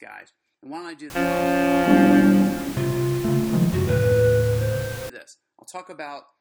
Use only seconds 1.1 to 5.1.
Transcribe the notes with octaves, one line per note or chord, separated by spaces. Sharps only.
F3 C#4
E1 G3
C3 F4
C#3 A3
D#3 F3 G#3
F#2 C3 F#4
D#2 A2 C#3 B4
C5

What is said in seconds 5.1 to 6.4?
this? I'll talk about